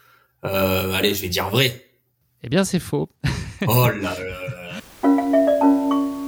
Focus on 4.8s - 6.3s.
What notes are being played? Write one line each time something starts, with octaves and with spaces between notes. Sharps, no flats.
C#4 F4 A#4 C#5 F5
F5
E5
D5
C#4 F4 A#4 C#5 A5
C#6